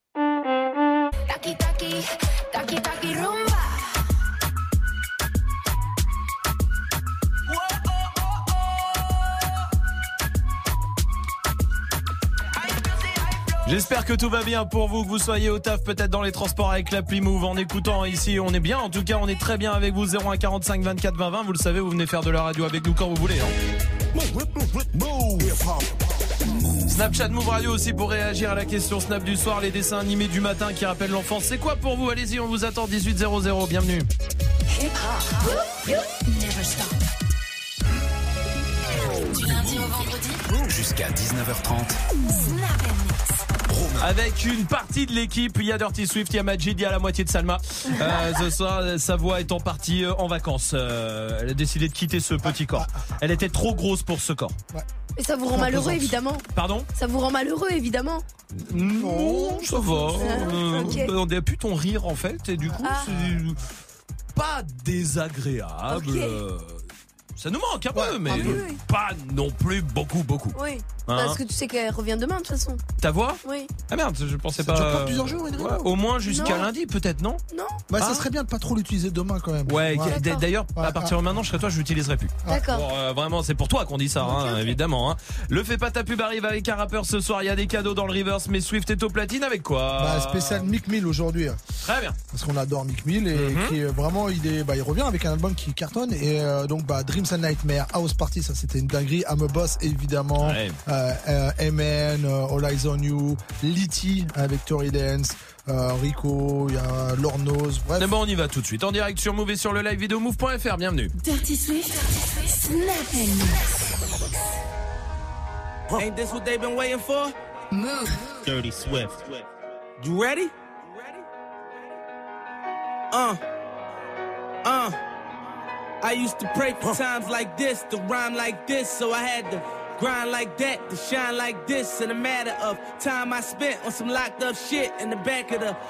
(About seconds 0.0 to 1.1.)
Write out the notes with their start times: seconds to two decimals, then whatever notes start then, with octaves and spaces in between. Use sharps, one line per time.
0.17 D4
0.45 C4
0.76 D4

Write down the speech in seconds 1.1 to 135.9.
Taqui taqui, taqui taqui rumba. J'espère que tout va bien pour vous, que vous soyez au taf, peut-être dans les transports avec l'appli Move en écoutant ici. On est bien, en tout cas, on est très bien avec vous. 01 45 24 20 20. Vous le savez, vous venez faire de la radio avec nous quand vous voulez. hein. Snapchat Move Radio aussi pour réagir à la question Snap du soir, les dessins animés du matin qui rappellent l'enfance. C'est quoi pour vous Allez-y, on vous attend 1800. Bienvenue. Du lundi au vendredi, Jusqu'à 19h30. Snap Avec une partie de l'équipe, il y a Dirty Swift, il y a Majid, il y a la moitié de Salma. Euh, ce soir, sa voix étant partie euh, en vacances. Euh, elle a décidé de quitter ce petit corps. Elle était trop grosse pour ce corps. Et ça vous rend malheureux, évidemment. Pardon? Ça vous rend malheureux, évidemment. Non, ça va. Ah, Euh. On a pu ton rire en fait, et du coup, Ah. c'est pas désagréable. Euh, Ça nous manque un peu, mais Ah oui, oui. pas non plus beaucoup, beaucoup. Oui. Hein Parce que tu sais qu'elle revient demain, de toute façon. Ta voix Oui. Ah merde, je pensais Ça pas. dure pas plusieurs jours, Adrien Ouais, Au moins jusqu'à lundi, peut-être, non Non. Bah, ça Ah. serait bien de pas trop l'utiliser demain quand même. Ouais, d'ailleurs, à partir de maintenant, je serai toi, je l'utiliserai plus. D'accord. Bon, euh, vraiment, c'est pour toi qu'on dit ça, hein, évidemment. Hein. Le fais pas ta pub arrive avec un rappeur ce soir. Il y a des cadeaux dans le reverse, mais Swift est au platine avec quoi Bah, spécial Mick Mill aujourd'hui. Très bien. Parce qu'on adore Mick Mill et Mhm. qui est vraiment il est bah il revient avec un album qui cartonne et euh, donc bah Dreams and Nightmare House Party ça c'était une dinguerie I'm a Boss évidemment Ouais. euh, euh, Amen euh, All Eyes on You Litty avec Tory Dance euh, Rico il y a Lornos bref D'abord, on y va tout de suite. En direct sur Move et sur le live vidéo move.fr. Bienvenue. Dirty Swift, Snap and Ain't this what they've been waiting for? Move. Dirty Swift. You ready? Uh, uh. I used to pray for times like this, to rhyme like this, so I had to grind like that, to shine like this. In a matter of time I spent on some locked up shit in the back of the